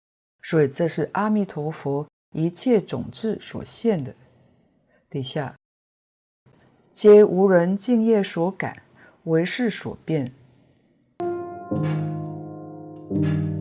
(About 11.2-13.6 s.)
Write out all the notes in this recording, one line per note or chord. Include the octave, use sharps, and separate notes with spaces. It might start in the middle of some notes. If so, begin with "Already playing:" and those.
Already playing: F4
G#2 D#3
G2 D#3